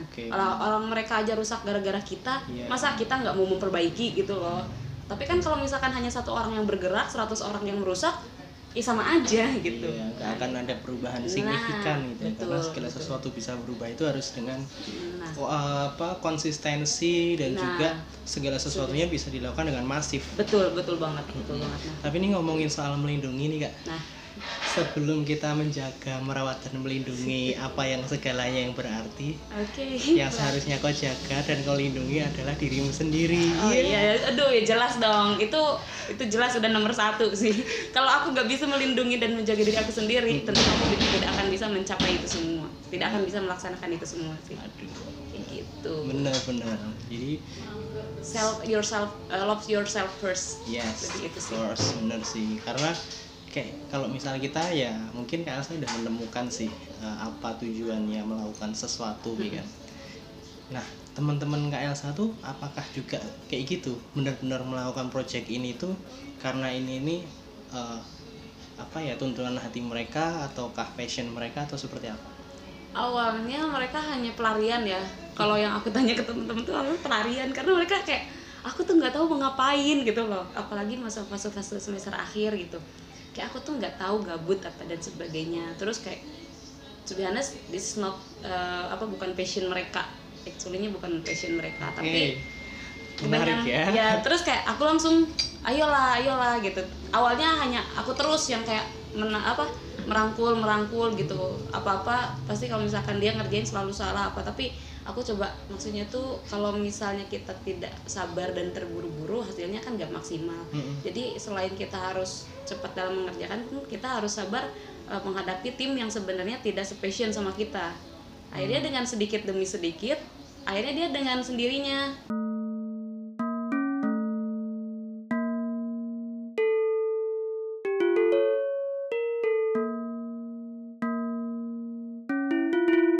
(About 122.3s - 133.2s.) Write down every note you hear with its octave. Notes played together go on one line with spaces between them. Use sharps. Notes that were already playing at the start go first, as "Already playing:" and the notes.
Already playing: A3
A#3
C#4
A3
A#3
A4
G4
F4
A4
C#5
A#4
A4
A#3
A#3
C#4
E4
F4
E4
F4